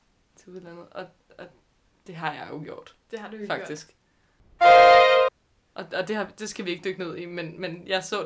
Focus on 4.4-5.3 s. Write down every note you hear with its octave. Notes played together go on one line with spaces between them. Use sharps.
A#4 C5 D#5 F5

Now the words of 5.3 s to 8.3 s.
Og, og det, har, det skal vi ikke dykke ned i, men, men jeg så